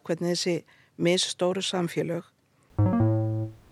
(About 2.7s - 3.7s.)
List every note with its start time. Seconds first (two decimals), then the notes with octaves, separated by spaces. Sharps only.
2.79 G#2
2.86 F#3
2.93 A#3
3.00 A2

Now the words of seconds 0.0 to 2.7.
hvernig þessi misstóru samfélög